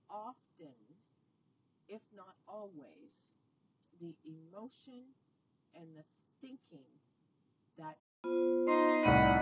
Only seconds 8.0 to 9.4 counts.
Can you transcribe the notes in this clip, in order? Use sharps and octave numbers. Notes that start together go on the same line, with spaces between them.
B3 F4 C5
D#4 C6
C2 A2 D#4 D5 D#5 F#5 B5 D#7